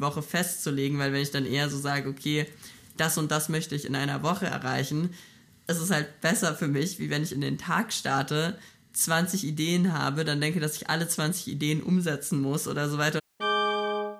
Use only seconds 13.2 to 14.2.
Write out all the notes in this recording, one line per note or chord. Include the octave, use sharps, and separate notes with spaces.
G#3 D6 G6